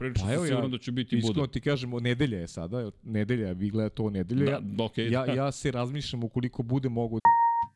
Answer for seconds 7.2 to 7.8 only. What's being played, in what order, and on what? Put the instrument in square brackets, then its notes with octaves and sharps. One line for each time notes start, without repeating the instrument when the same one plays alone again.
[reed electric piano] A#5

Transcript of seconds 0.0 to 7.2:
prilično pa, sigurno ja, da ću biti budan. Iskreno ti kažemo, nedelja je sada, nedelja, vi gledate to nedelja. Da, okay, ja, ja se razmišljam ukoliko bude mogu